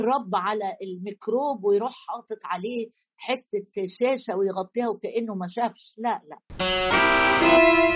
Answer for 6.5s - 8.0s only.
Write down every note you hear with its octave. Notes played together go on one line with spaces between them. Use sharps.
F#3
C4 E4 G4 A#4
E4 F4 E5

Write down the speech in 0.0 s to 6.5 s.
الرب على الميكروب ويروح حاطط عليه حتة شاشة ويغطيها وكأنه ما شافش لا لا